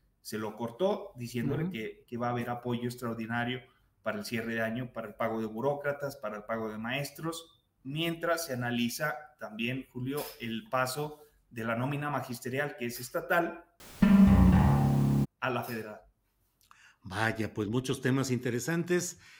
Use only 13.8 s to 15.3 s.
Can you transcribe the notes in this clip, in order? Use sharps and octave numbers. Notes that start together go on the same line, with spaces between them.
G3 A3
C2 F#2
C#2 G#2